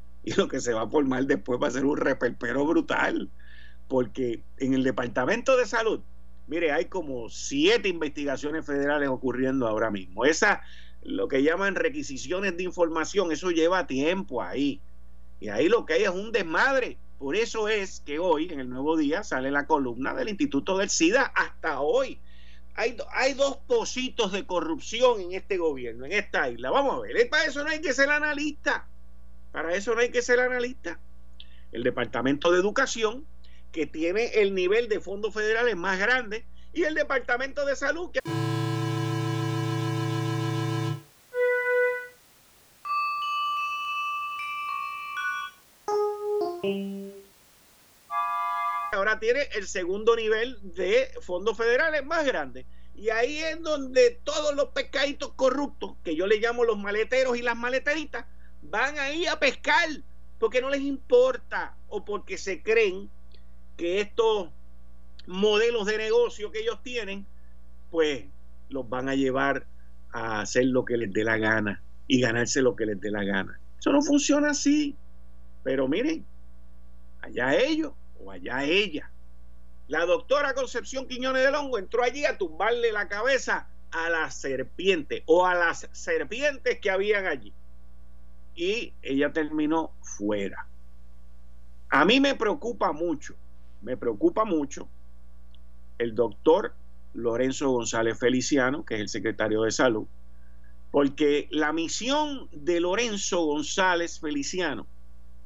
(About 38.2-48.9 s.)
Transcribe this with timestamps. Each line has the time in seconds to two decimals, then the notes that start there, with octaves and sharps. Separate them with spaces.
38.25 A#2 D3 E4
41.34 B4
42.85 D6
43.22 F#7
43.57 E7
43.85 E7
44.39 D7
44.69 C#6
45.17 F#6
45.88 G#4
46.41 F4
46.64 G3
48.09 F5 G#5 B5 D6